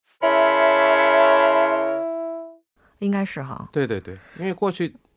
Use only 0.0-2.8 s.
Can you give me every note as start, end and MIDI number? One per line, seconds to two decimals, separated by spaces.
0.23 1.98 49
0.23 2.55 64
0.23 1.98 70
0.23 1.98 73
0.23 1.77 76
0.23 1.85 81
0.23 1.85 83
0.23 1.85 84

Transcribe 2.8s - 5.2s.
应该是哈。对对对，因为过去。